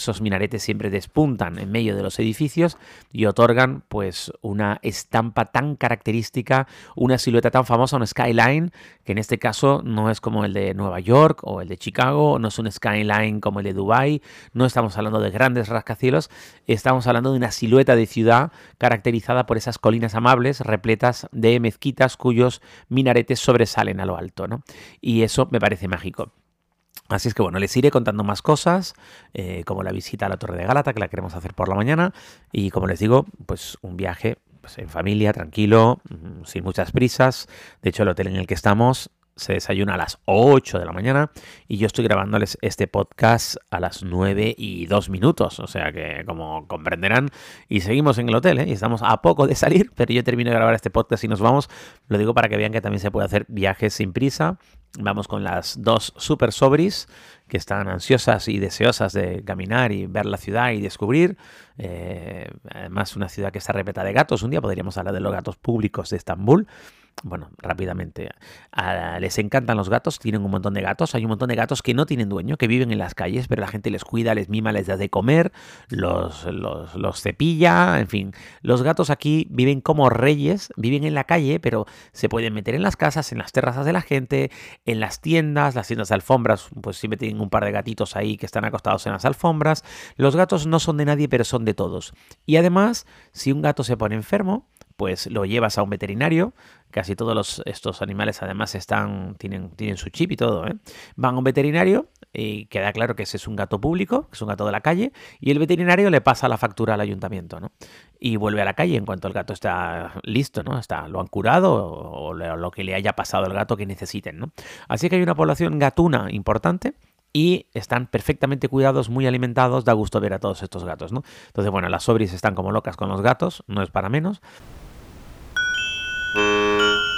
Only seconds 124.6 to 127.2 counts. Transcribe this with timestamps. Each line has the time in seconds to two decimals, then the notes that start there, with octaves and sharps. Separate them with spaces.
125.56 F#6
125.74 E7 G7
126.36 G#2 E7 G7
126.79 F6 F#7 G7